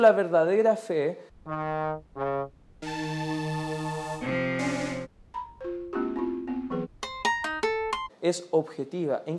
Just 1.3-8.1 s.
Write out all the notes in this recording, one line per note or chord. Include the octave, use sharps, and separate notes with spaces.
D#3
C#3
D#3 A5
C3 F3
C#4 D4
A#5 B5
F4 C5
A3 B3 C#4 E4 F4 G4
C4 E4 F4
B3 C4
E3 F#3 B3 G#4 B4
C5
A#5
D#4
A4
C6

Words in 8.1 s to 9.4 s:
es objetiva. ¿En